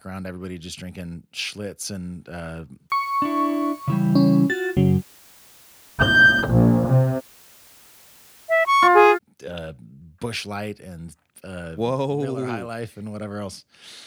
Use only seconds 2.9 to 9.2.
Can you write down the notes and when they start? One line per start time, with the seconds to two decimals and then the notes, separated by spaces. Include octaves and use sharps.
2.92 C#6
3.22 D4 E4
3.88 C#3 E3 G3
4.15 C#4
4.50 F4 F#4 A6
4.77 F#2 C#3 F#3
6.03 G6
6.52 A#1
6.88 C3
8.49 E5
8.67 C#6
8.82 F4
8.94 G#4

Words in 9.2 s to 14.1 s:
uh, Busch Light and uh, Whoa. Miller High Life and whatever else.